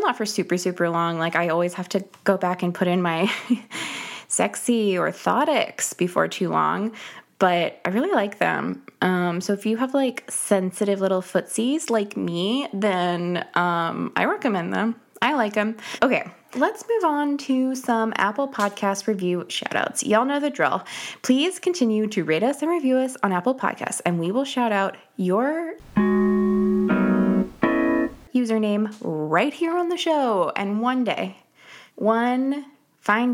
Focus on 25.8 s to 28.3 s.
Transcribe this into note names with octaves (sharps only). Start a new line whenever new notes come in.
G#3 F#4
F#3 G3 A3 B3 D#4 A#4
B3 C#4 E4 A4 B4 D#5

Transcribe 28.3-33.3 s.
username right here on the show. And one day, one fine